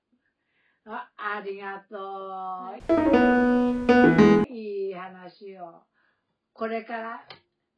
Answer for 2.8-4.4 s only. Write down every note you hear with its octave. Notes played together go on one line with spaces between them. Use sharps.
E4
D#4
C#4
B3
B3
E3
G#3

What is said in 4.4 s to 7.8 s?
いい話を。これから、